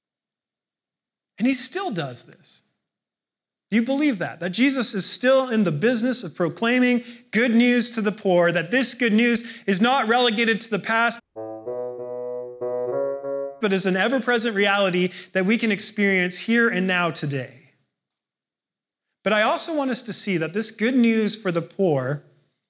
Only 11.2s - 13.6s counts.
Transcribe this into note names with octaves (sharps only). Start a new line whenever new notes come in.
A2
B2
B2
B2
B2
C#3
C#3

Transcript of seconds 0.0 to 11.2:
And he still does this. Do you believe that? That Jesus is still in the business of proclaiming good news to the poor, that this good news is not relegated to the past,